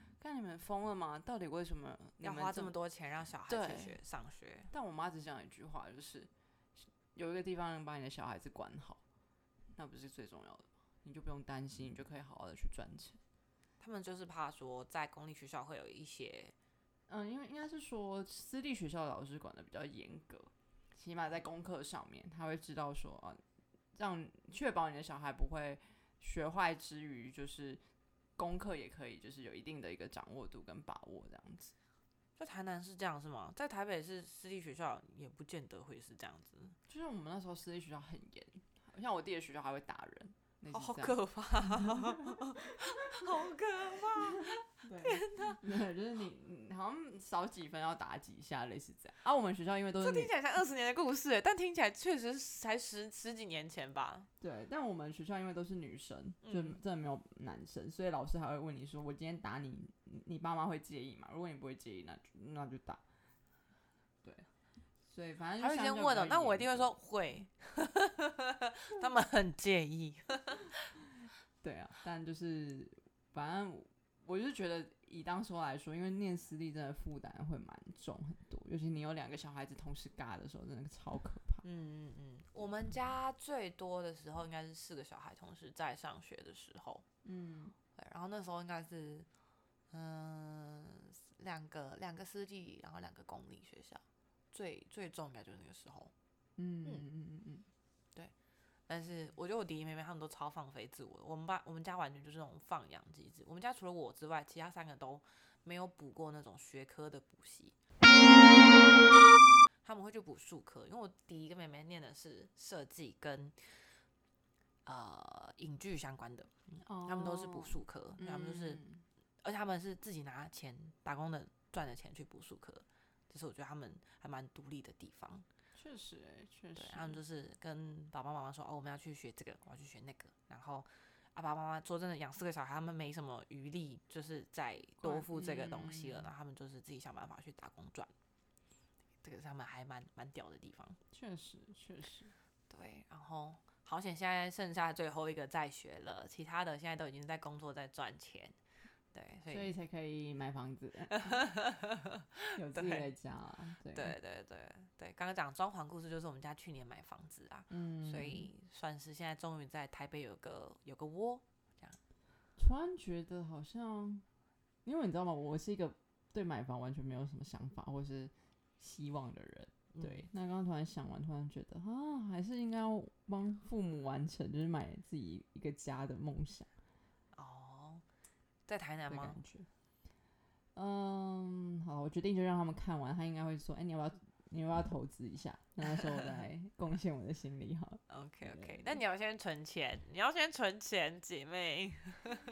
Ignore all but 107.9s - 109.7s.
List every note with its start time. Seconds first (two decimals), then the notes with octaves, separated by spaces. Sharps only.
108.04 A#3 C4 C#4 A#4
109.11 D6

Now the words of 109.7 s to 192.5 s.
他们会去补数科。因为我弟弟跟妹妹念的是设计跟呃影剧相关的，他们都是补哦数科，他们就是，嗯而且他们是自己拿钱打工的赚的钱去补数科，就是我觉得他们还蛮独立的地方。确实哎、确实对，，他们就是跟爸爸妈妈说，哦，我们要去学这个，我要去学那个，然后爸爸妈妈说真的养四个小孩，他们没什么余力，就是再多付这个东西了，嗯然后他们就是自己想办法去打工赚。这个是他们还蛮蛮屌的地方。确实确实，对，然后好险现在剩下最后一个在学了，其他的现在都已经在工作在赚钱。对，所以所以才可以买房子，有自己的家啊。对对对对对，刚刚讲装潢故事就是我们家去年买房子啊，嗯，所以算是现在终于在台北有个有个窝这样。突然觉得好像，因为你知道吗？我是一个对买房完全没有什么想法或是希望的人。嗯对，那刚刚突然想完，突然觉得啊，还是应该要帮父母完成，就是买自己一个家的梦想哦，在台南吗感？觉。嗯，好，我决定就让他们看完，他应该会说，哎、你要不要，你要不要投资一下？那那时候我来 贡献我的心力好了。OK OK，那你要先存钱，你要先存钱，姐妹，